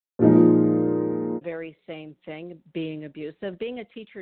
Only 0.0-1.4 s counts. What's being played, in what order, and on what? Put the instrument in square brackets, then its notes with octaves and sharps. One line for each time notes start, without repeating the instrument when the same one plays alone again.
[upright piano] A#2 F3 G#3 D#4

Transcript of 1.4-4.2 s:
very same thing, being abusive. Being a teacher